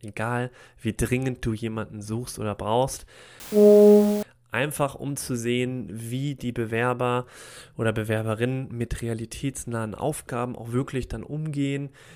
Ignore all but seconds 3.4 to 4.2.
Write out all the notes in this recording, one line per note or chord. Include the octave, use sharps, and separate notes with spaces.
G#3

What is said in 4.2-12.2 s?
einfach um zu sehen, wie die Bewerber oder Bewerberinnen mit realitätsnahen Aufgaben auch wirklich dann umgehen,